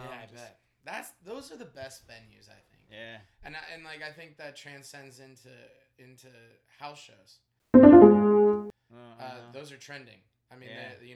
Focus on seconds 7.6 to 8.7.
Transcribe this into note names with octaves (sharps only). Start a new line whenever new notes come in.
C4
D4
F4
G#3